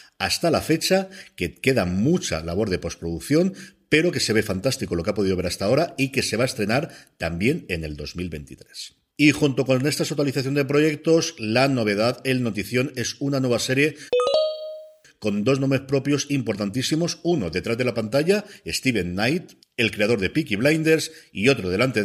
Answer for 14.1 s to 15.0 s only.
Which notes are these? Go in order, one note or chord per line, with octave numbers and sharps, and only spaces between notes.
B4
D#6
C#5
D#5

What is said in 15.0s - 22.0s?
con dos nombres propios importantísimos. Uno detrás de la pantalla, Steven Knight, el creador de Peaky Blinders, y otro delante